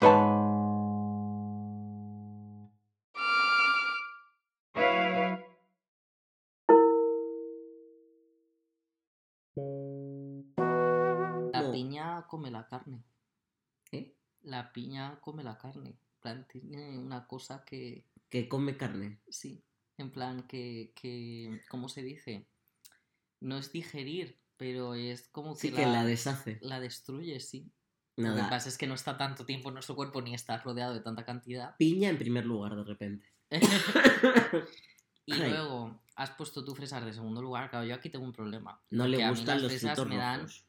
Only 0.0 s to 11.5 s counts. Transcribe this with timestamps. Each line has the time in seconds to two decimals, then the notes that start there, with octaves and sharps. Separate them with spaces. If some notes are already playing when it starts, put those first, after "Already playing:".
0.02 G#2 B4 C#5 A5
3.18 D6 F6
4.75 F#3 E4 B4 C#5 F5
6.69 E4 A#4
9.57 C#3
10.58 B2 E3 F#4